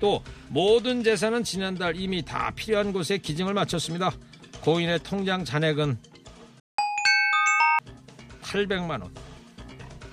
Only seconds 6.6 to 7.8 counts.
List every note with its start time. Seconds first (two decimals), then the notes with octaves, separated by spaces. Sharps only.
6.78 G#5
6.98 D#7
7.05 G6 C#7 E7
7.33 D#6
7.46 C#7 E7
7.60 A#5